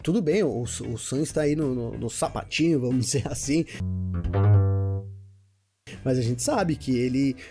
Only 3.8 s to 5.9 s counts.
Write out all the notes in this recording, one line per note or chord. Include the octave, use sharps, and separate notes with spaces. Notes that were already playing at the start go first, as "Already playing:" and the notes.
Already playing: F#2
F2
F2
G2
G#2
G2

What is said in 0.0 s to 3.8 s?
Tudo bem, o, o Sainz está aí no, no, no, sapatinho, vamos dizer assim,